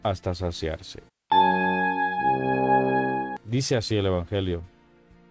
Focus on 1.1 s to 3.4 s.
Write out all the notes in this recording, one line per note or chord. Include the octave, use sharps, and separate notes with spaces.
F#2 G#5 A5
C2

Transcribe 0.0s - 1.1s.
hasta saciarse.